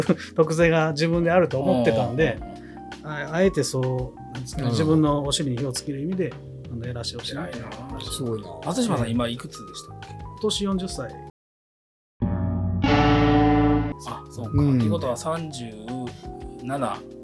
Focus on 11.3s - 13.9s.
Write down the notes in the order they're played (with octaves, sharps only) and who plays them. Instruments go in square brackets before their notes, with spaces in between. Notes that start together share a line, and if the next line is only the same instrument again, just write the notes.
[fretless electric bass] A#1 F#2 A#2
[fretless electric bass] A1 [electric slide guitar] C#4 D4 A4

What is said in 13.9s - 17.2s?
あそうか、うん、ってことは37